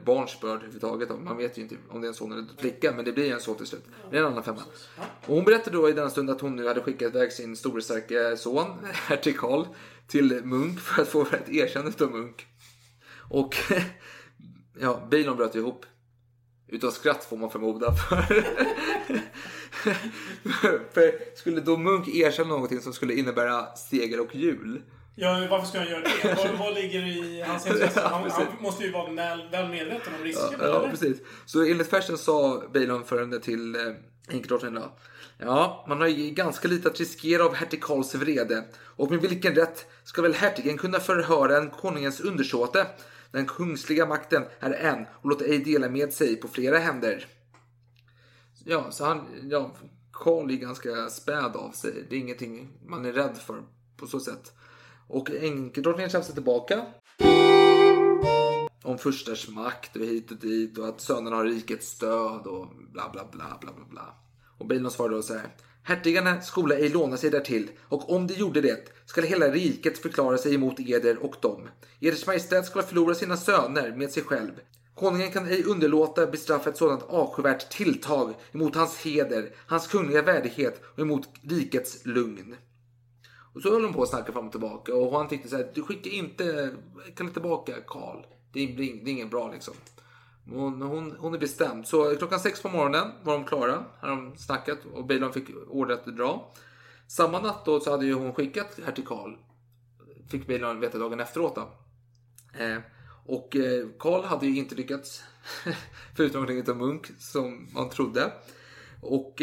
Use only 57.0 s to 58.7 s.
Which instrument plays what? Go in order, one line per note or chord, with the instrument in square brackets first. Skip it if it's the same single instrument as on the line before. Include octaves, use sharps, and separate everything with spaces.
[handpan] D#4 G#4 [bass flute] F4 [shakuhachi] G4 [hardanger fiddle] B4 F#5
[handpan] D3 [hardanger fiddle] A#4 [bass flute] D5